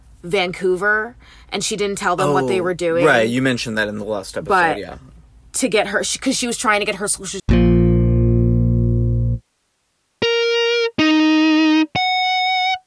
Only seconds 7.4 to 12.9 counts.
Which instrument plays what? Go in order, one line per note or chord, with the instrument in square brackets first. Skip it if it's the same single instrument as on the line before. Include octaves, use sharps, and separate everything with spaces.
[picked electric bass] A#1 A#2 F3
[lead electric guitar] A#4
D#4
F#5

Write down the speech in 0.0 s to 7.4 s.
Vancouver, and she didn't tell them what they Oh, were doing Right. You mentioned that in the last episode. But- yeah. to get her because she was trying to get her social